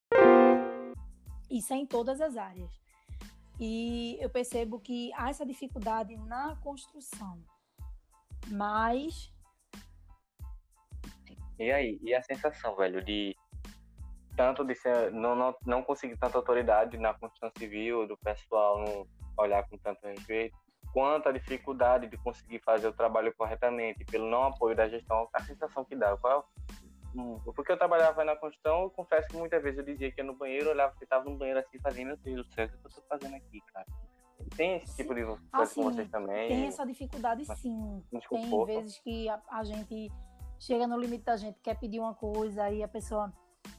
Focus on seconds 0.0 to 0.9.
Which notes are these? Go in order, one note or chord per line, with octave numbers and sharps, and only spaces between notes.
B3 F4 G4 A#4 C5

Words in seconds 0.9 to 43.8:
Isso é em todas as áreas. E eu percebo que há essa dificuldade na construção. Mas e aí, e a sensação, velho, de tanto de ser, não, não, não conseguir tanta autoridade na construção civil, do pessoal não olhar com tanto respeito, quanto a dificuldade de conseguir fazer o trabalho corretamente, pelo não apoio da gestão, a sensação que dá. Qual, hum, porque eu trabalhava na construção, eu confesso que muitas vezes eu dizia que ia no banheiro, olhava que estava no banheiro assim, fazia, meu Deus do céu, o que eu estou fazendo aqui, cara? Tem esse tipo de coisa assim, com vocês também? Tem essa dificuldade, sim. Tem vezes que a, a gente chega no limite da gente, quer pedir uma coisa, aí a pessoa